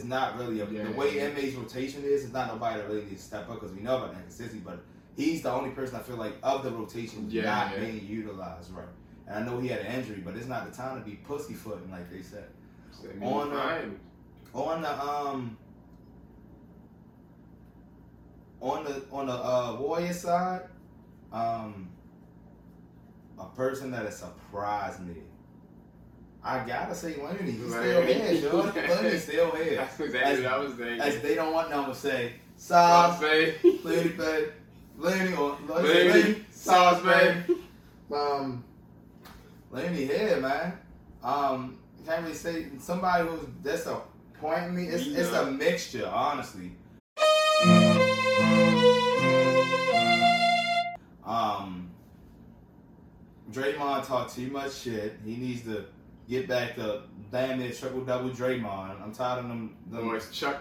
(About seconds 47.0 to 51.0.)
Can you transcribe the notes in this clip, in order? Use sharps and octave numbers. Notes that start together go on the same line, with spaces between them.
D#5
A2 F3
C5
A2 E3
B4
C3 F3 C5
A#2 F3 F5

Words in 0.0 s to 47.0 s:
not really a. Yeah. The way Ime's rotation is, it's not nobody that really needs to step up because we know about inconsistency, but he's the only person I feel like of the rotation Yeah, not yeah. being utilized right. And I know he had an injury, but it's not the time to be pussyfooting like they said On, uh, Fine. on the um on the on the uh warrior side um a person that has surprised me i gotta say Lenny. he's still here. Looney's still here That's exactly As- what I was thinking. as they don't want to say Sauce, baby. Looney baby Looney or Looney sauce, baby. um Looney here man um can't really say somebody who's disappointing me it's, it's a mixture honestly